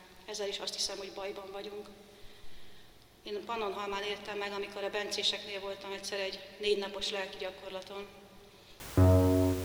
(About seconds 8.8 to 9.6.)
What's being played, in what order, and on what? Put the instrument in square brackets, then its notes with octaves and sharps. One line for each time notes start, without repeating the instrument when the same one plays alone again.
[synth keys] F#2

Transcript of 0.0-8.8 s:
ezzel is azt hiszem, hogy bajban vagyunk. Én Pannonhalmán értem meg, amikor a bencéseknél voltam egyszer egy négy napos lelki gyakorlaton,